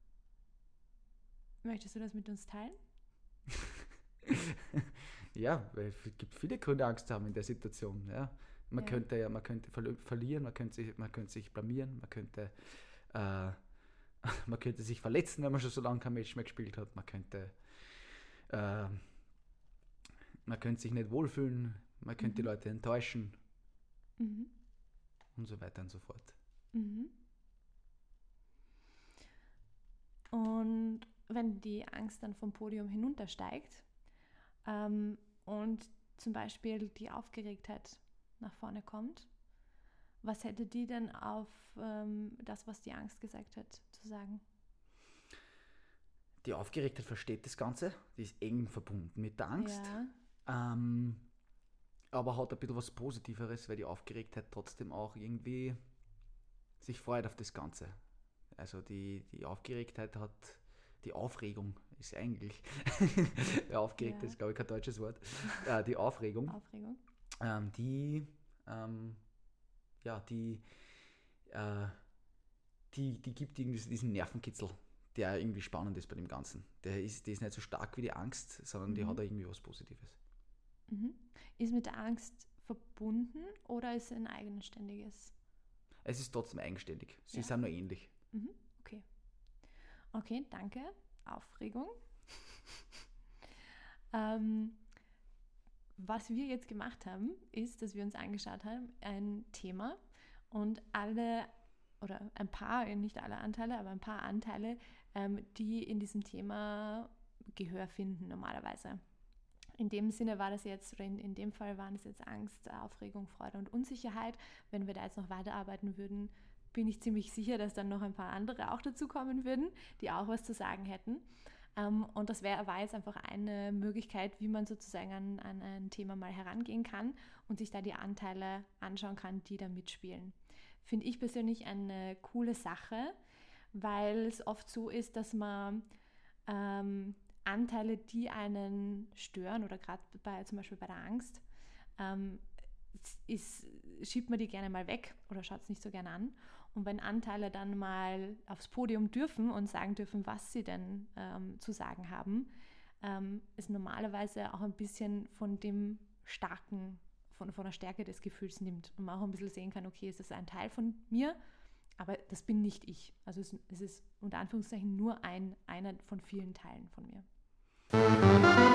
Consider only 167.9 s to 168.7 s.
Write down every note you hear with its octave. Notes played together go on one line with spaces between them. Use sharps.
A2
G2
F4
B3